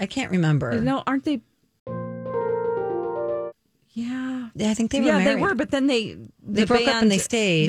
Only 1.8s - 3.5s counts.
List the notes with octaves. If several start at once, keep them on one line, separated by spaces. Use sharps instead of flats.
A#2 F3 A#3 C5
C5
A#4
A4
A#4
A#4
G4
F4
A#4
D5
D5